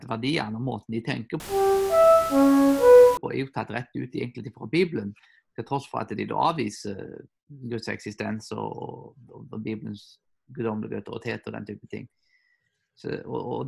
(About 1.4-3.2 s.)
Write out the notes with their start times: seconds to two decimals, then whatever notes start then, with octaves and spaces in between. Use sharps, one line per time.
1.50 G4
1.91 E5
2.32 C#4
2.81 B4